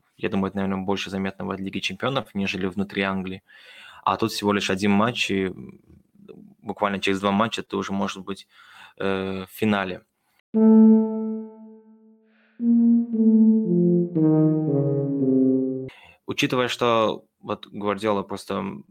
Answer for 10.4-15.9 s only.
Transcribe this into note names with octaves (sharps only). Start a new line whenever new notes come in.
A3
A#3
A3
F3
D#3
C#3
C3